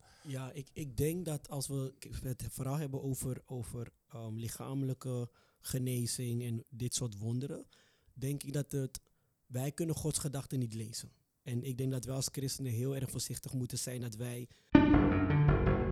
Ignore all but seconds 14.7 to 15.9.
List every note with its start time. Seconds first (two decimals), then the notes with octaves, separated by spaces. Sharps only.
14.75 F#1 D4
14.93 F#1
15.11 F#2
15.30 D3
15.48 F#1
15.66 F#1